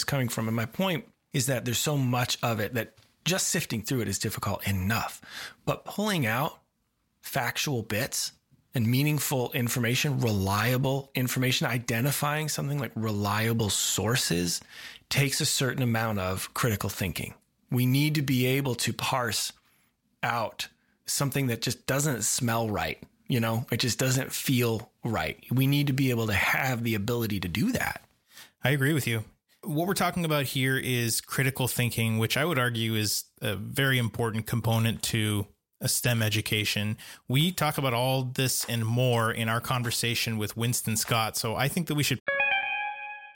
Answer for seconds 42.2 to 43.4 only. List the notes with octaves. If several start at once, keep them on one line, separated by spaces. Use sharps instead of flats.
C#5
G#5
G5
G#5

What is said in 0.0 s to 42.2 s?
coming from. And my point is that there's so much of it that just sifting through it is difficult enough, but pulling out factual bits and meaningful information, reliable information, identifying something like reliable sources takes a certain amount of critical thinking. We need to be able to parse out something that just doesn't smell right. You know, it just doesn't feel right. We need to be able to have the ability to do that. I agree with you. What we're talking about here is critical thinking, which I would argue is a very important component to a STEM education. We talk about all this and more in our conversation with Winston Scott. So I think that we should